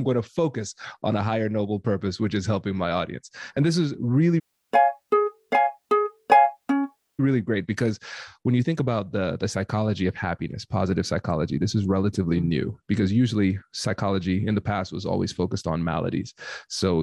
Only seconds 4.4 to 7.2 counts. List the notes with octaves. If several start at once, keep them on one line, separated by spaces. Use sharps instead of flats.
C#5 F5 G#5
G#4
C#5 F5 G#5
G#4
C#5 F5 G#5
C#4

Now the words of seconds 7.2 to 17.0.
really great because when you think about the, the psychology of happiness, positive psychology, this is relatively new because usually psychology in the past was always focused on maladies. So